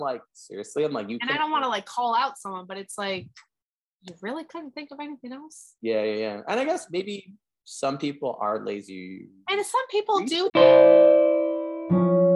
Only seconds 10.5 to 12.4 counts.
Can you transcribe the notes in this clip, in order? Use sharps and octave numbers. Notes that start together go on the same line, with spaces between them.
E4 C5 D5 D#5
F3 C#4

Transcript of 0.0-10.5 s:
like, seriously, I'm like, you and I don't want to like call out someone, but it's like you really couldn't think of anything else. Yeah, yeah, yeah. And I guess maybe some people are lazy. And some people do